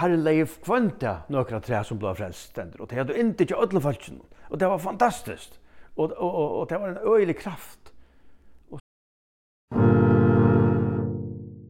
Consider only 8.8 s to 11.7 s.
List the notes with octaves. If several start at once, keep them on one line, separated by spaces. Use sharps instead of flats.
G1 A#2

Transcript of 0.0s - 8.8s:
her er leif kvanta nokra tre som blå frelst stendur. Og det hadde inte ikke ödla falskjen og det var fantastiskt. Og, og, og, og det var en øylig kraft. Og